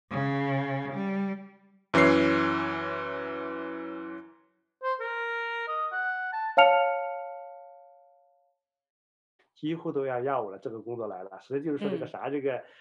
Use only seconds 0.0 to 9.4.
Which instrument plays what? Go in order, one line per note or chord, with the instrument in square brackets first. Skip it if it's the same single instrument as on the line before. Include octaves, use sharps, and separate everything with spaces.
[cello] C#3
G3
[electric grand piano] F#2 E3 C#4 C#5 C7
[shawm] C5
A#4
D#5
F#5
A5
[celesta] C#5 F5 A5 F6 C#7 F7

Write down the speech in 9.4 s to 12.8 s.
几乎都要要我了，这个工作来了。实际就是说这个啥，这个、嗯、